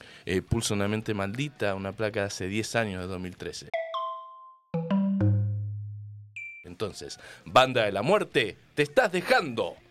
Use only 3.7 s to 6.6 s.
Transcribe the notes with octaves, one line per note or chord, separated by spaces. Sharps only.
E5
C6
E3
G3
G#2
D7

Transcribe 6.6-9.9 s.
Entonces, Banda de la Muerte, te estás dejando